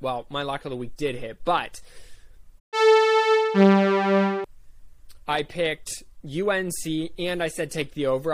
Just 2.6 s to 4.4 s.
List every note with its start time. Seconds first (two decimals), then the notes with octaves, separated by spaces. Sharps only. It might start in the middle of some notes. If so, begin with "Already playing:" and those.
2.73 A4
3.54 G3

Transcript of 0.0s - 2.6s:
Well, my lock of the week did hit, but